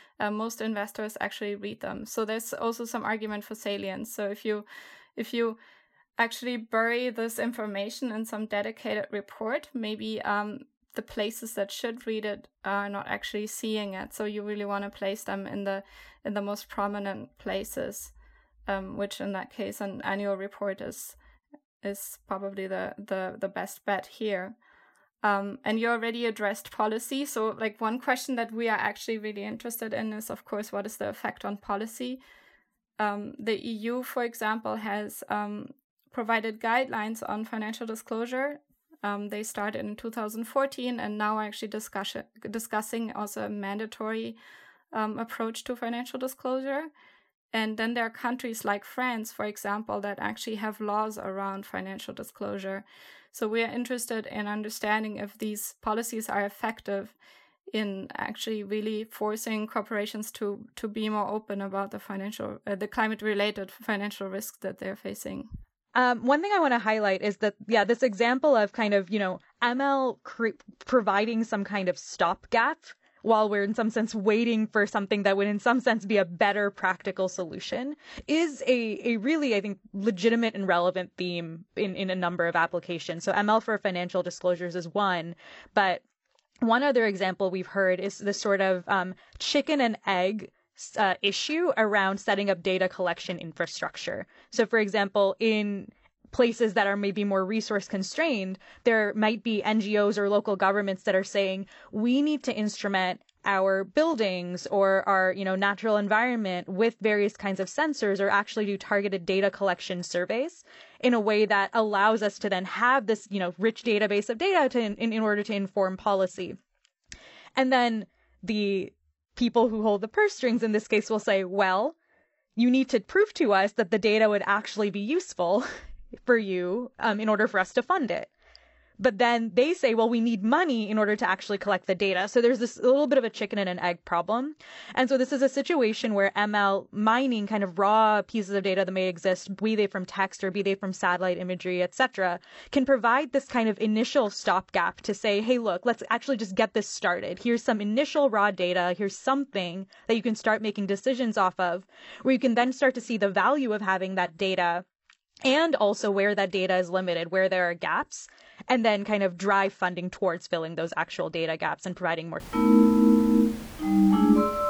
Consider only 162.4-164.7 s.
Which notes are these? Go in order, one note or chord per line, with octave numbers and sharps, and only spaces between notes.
A3 B3 D#4 E4 A#4
G3 D#4
G#3 A3 D4 E4 G#4
D5 C6 E6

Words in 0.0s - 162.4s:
uh, most investors actually read them. So there's also some argument for salience. So if you if you actually bury this information in some dedicated report, maybe um, the places that should read it are not actually seeing it. So you really want to place them in the in the most prominent places. um, which in that case, an annual report is is probably the the the best bet here. Um, and you already addressed policy. So, like one question that we are actually really interested in is, of course, what is the effect on policy? Um, the EU, for example, has um, provided guidelines on financial disclosure. Um, they started in 2014 and now are actually discuss- discussing also a mandatory um, approach to financial disclosure. And then there are countries like France, for example, that actually have laws around financial disclosure. So we are interested in understanding if these policies are effective in actually really forcing corporations to to be more open about the financial uh, the climate related financial risks that they're facing. Um, one thing I want to highlight is that, yeah, this example of kind of, you know, ML cre- providing some kind of stopgap while we're in some sense waiting for something that would in some sense be a better practical solution is a, a really, I think, legitimate and relevant theme in, in a number of applications. So ML for financial disclosures is one, but one other example we've heard is the sort of um, chicken and egg uh, issue around setting up data collection infrastructure. So, for example, in places that are maybe more resource constrained, there might be NGOs or local governments that are saying, we need to instrument our buildings or our, you know, natural environment with various kinds of sensors or actually do targeted data collection surveys in a way that allows us to then have this, you know, rich database of data to, in, in order to inform policy. And then the people who hold the purse strings in this case will say, well, you need to prove to us that the data would actually be useful for you um, in order for us to fund it. But then they say, well, we need money in order to actually collect the data. So there's this little bit of a chicken and an egg problem. And so this is a situation where ML mining kind of raw pieces of data that may exist, be they from text or be they from satellite imagery, etc., can provide this kind of initial stopgap to say, hey, look, let's actually just get this started. Here's some initial raw data. Here's something that you can start making decisions off of where you can then start to see the value of having that data and also where that data is limited, where there are gaps, and then kind of drive funding towards filling those actual data gaps and providing more